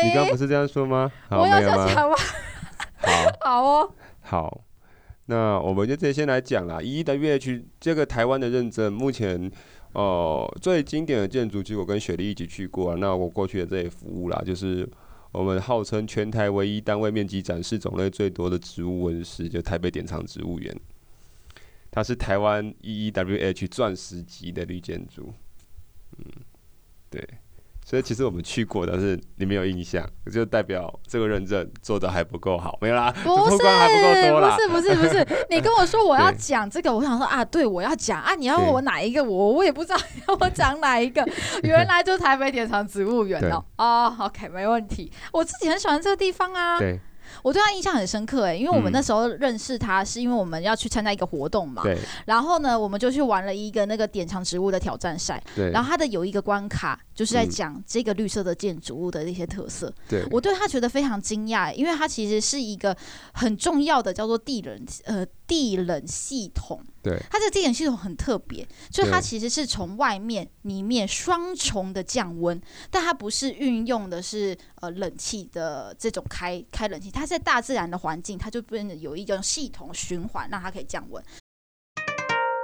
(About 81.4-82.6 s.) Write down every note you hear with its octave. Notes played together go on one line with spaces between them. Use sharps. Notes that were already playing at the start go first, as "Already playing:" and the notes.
D#5
D5
C5
A#4